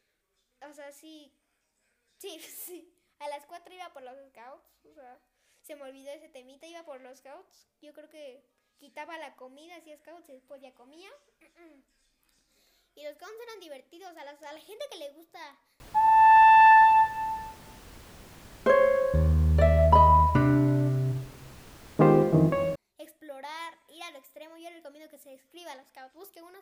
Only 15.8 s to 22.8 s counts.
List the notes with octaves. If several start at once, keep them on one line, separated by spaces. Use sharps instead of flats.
A5
C5 C#5
D#2
D5 E5
D#5 B5
C3 D4
D#3 G#3 B3 F4 G4 C5
F2 D#3 E3
C#5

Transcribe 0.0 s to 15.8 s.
O sea, sí, sí, sí. A las 4 iba por los scouts, o sea, se me olvidó ese temita, iba por los scouts. Yo creo que quitaba la comida, hacía scouts y después ya comía. Y los scouts eran divertidos, a, las- a la gente que le gusta